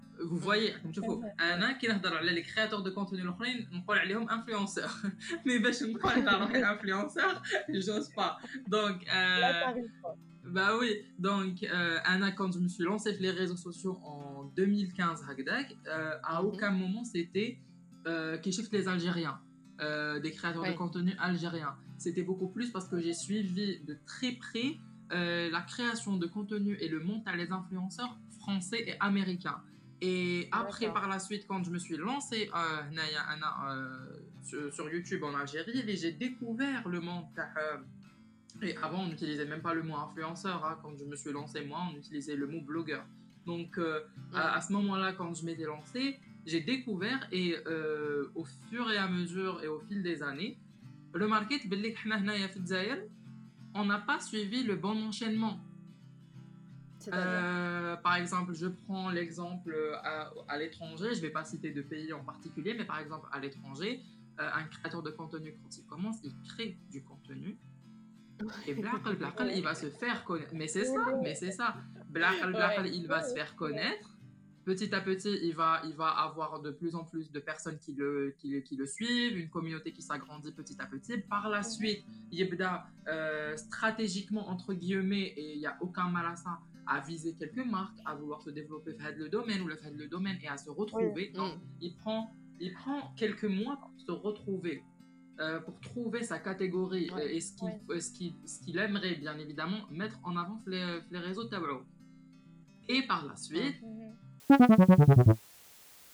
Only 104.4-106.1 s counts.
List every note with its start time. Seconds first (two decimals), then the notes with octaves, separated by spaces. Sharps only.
104.50 C#4
104.60 B3
104.69 A3
104.78 F#3
104.88 F#3
104.98 D3
105.08 C#3
105.16 B2
105.26 A2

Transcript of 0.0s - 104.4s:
Vous voyez, comme tu vois, un qui les créateurs de contenu on parle عليهم influenceurs. Mais باش نقول على influenceurs, j'ose pas. Donc euh, bah oui, donc euh, Anna, quand je me suis lancé sur les réseaux sociaux en 2015, euh, à mhm. aucun moment c'était euh, qui chiffre les Algériens, euh, des créateurs de contenu algériens. C'était beaucoup plus parce que j'ai suivi de très près euh, la création de contenu et le montage des influenceurs français et américains. Et après, par la suite, quand je me suis lancé euh, euh, sur, YouTube en Algérie, j'ai découvert le monde. Euh, et avant, on n'utilisait même pas le mot influenceur. Hein. Quand je me suis lancé, moi, on utilisait le mot blogueur. Donc, à, ce moment-là, quand je m'étais lancé, j'ai découvert et au fur et à mesure et au fil des années, le market, on n'a pas suivi le bon enchaînement. Euh, par exemple, je prends l'exemple euh, à, l'étranger, je ne vais pas citer de pays en particulier, mais par exemple à l'étranger, euh, un créateur de contenu, quand il commence, il crée du contenu. Et blaqal, blaqal, il va se faire connaître. Mais c'est ça, mais c'est ça. Blaqal, blaqal, il va se faire connaître. petit à petit, il va, il va avoir de plus en plus de personnes qui le, qui, qui le suivent, une communauté qui s'agrandit petit à petit. Par la suite, Yebda, euh, stratégiquement, entre guillemets, et il n'y a aucun mal à ça, à viser quelques marques, à vouloir se développer, faire le domaine ou le faire le domaine et à se retrouver. Oui. Donc, il prend, il prend quelques mois pour se retrouver, euh, pour trouver sa catégorie euh, et ce qu'il euh, ce qu ce aimerait, bien évidemment, mettre en avant les, les réseaux de tableau. Et par la suite, mhm.